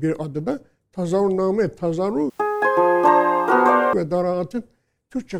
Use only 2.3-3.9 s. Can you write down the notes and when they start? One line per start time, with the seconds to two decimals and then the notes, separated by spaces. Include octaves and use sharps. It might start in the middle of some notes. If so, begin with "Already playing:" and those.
2.39 G#4
2.62 C5 G#5
2.77 F3
3.03 D4 C5 A#5
3.48 B3 F#4 A#4
3.65 C5 D5 F#5